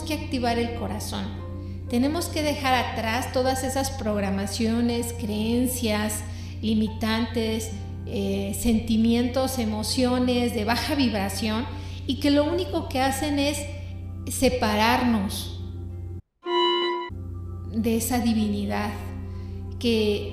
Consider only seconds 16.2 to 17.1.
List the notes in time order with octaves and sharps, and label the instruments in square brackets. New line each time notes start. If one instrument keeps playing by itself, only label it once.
[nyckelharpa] F4 B5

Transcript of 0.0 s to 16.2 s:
que activar el corazón tenemos que dejar atrás todas esas programaciones, creencias, limitantes, eh, sentimientos, emociones de baja vibración y que lo único que hacen es separarnos